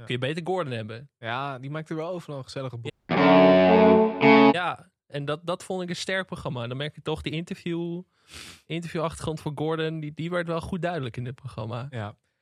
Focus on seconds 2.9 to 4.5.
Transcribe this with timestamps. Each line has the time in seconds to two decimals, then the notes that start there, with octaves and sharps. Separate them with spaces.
3.11 E2
3.16 F#2 D3
3.69 A3
4.22 C#3 A3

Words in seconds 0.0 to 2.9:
Kun je beter Gordon hebben. Ja, die maakt er wel overal een gezellige boel.